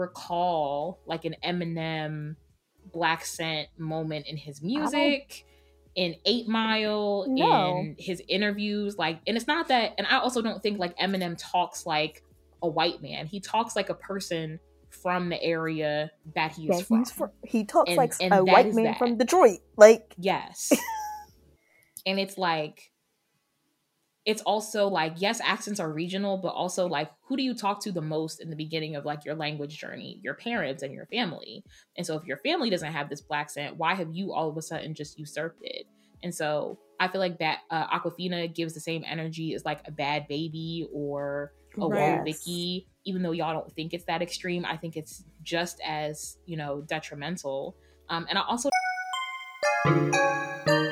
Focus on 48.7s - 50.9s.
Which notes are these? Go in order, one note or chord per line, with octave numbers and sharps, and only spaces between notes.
F#5
C6
D5 F5 G#5
D3 E3 F3
C#5 G5 G#5
D#3 D5 A#5 G6